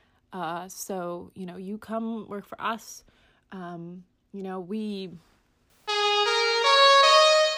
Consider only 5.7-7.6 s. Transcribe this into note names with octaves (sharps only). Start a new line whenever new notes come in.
G#4
A#4
C#5
D#5